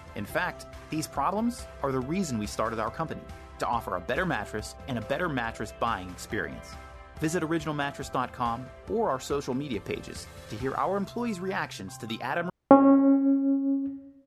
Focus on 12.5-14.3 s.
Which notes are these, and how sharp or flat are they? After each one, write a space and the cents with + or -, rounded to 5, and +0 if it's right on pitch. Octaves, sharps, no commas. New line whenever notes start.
C#4 -20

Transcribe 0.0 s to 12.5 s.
In fact, these problems are the reason we started our company to offer a better mattress and a better mattress buying experience. Visit originalmattress.com or our social media pages to hear our employees' reactions to the Adam